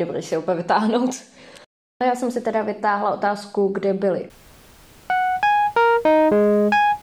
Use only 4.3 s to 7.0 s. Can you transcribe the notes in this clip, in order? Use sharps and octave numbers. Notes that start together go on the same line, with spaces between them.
F#5
G#5
A#4
D#4
G#3
G#5